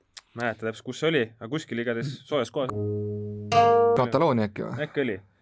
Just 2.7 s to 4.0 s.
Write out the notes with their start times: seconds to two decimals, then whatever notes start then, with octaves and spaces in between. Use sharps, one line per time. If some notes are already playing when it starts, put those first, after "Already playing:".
Already playing: G#2 G#3
3.52 A#3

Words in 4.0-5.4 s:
Kataloonia äkki või? äkki oli